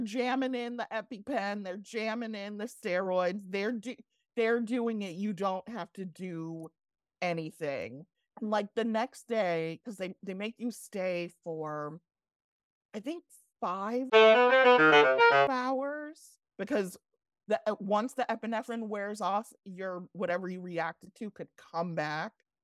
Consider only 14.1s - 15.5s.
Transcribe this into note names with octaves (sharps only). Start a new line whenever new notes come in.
A3
B3
C4
B3
D#3
D3
C3
A#4
C#3